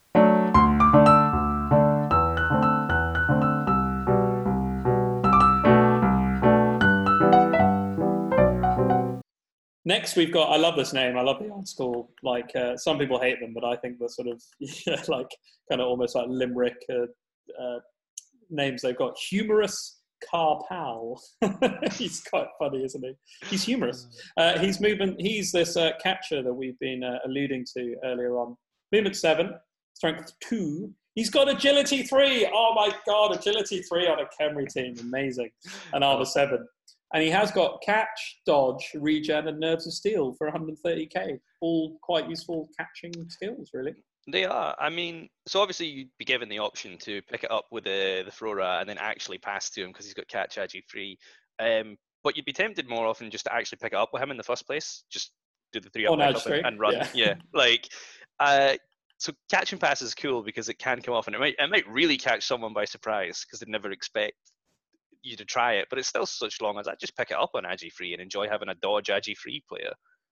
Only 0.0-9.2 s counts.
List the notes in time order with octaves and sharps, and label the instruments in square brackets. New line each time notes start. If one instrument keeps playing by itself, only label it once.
[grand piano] F#3 A3 D4
D2 C6
D6
D3 A3 D4
E6
D2
D3 A3 D4
E2 E6
F#6
D3 A3 C4
E6
E2 F#6
F#6
D3 A3 C4
E6
C2 E6
B2 G3
C2
B2 G3
C2 E6
D6
E6
B2 A3 D4
C2
B2 A3 D4
G2 F#6
E6
E3 G3 B3
F#5
E5
G2 F#5
E3 G3 B3
C5
B1 D5
F#5
B2 G3 C4
F#5